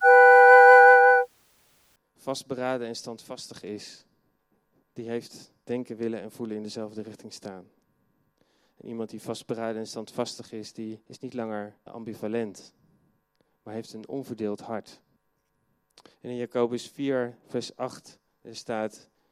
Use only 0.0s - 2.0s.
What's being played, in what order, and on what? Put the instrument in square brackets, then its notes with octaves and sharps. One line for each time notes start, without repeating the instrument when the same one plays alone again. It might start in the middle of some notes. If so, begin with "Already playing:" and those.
[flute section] B4 G5 F#6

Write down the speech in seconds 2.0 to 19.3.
vastberaden en standvastig is, die heeft denken, willen en voelen in dezelfde richting staan. En iemand die vastberaden en standvastig is, die is niet langer ambivalent, maar heeft een onverdeeld hart. En in Jacobus 4, vers 8 staat